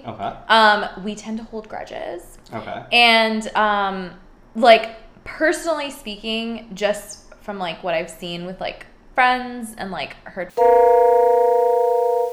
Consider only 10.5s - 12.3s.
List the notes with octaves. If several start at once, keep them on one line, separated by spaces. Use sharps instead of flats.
A#4 B4 F5 A#5